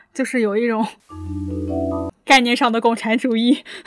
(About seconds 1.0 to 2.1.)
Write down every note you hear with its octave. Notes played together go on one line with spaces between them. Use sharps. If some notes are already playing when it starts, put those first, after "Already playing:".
F2 D#4 D6
F#3 D4
D4 D#4 F#4 A4 B4
C#4 E4 B4 D5 E5 F#5
A5 B5 D6 D#6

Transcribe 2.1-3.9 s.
概念上的共产主义。